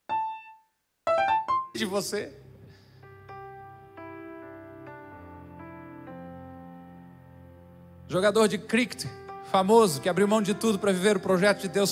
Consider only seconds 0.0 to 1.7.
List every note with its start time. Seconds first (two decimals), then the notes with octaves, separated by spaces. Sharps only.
0.09 A5
1.07 E5
1.18 G5
1.28 A5
1.48 C6